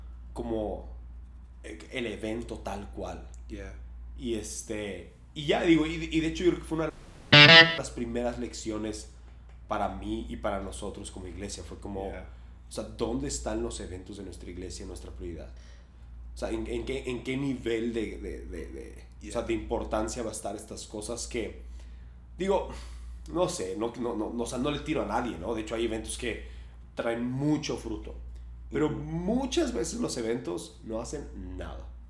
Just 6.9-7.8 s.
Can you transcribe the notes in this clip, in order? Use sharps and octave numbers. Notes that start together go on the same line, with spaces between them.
D3
E3